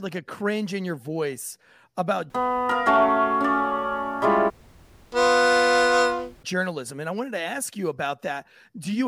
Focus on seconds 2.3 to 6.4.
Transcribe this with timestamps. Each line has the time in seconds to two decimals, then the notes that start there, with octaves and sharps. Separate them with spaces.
2.34 B3
2.69 A#4 F5
2.86 A3 C#4 F#4 F5
3.41 C#4 D5
4.22 G3 G#3 E4 F4
5.15 B3 F4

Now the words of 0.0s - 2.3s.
like a cringe in your voice about